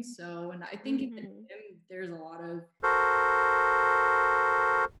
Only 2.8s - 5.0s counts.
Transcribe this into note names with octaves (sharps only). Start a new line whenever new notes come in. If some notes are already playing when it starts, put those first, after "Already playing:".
F#4 A4 A#4 C5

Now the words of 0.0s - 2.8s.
So, and I think mm-hmm. in the mm-hmm. gym, there's a lot of